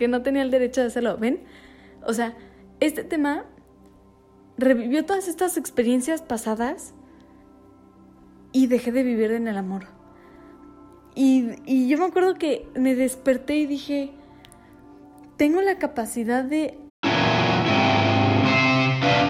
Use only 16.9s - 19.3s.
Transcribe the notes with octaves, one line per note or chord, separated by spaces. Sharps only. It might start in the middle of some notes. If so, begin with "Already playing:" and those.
E2 A#2 F3 F#3 C#4 E4
G#2 C3 E4
C3 C5
E2 D4 B4 F5